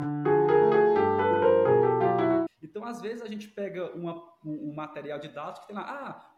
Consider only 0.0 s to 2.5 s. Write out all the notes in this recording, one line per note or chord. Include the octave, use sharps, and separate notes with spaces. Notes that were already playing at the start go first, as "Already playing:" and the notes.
Already playing: D3
F3 F#4 G#4
G#4 A#4
A3
F#4 G#4
G2 G4 A4
A4 B4
F3 B4
A#4 C5
B2 G#4 A#4
G4 A4
F#3 F4 G4
E4 F#4
F#4